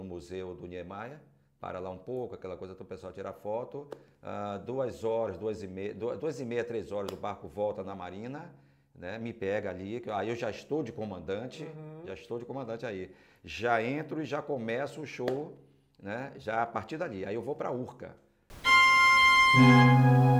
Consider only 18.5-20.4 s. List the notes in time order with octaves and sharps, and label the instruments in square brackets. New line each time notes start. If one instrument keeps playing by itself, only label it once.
[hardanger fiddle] C6 [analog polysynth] F6
[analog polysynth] C3 B3 G#5